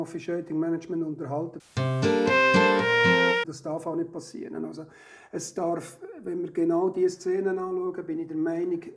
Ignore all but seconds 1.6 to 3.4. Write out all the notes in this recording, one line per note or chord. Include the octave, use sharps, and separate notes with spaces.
C3
G3 A#3 D4 A4
C3 C5
G3 A#3 D4 A4
A#2 A#4
F3 C4 F4 A4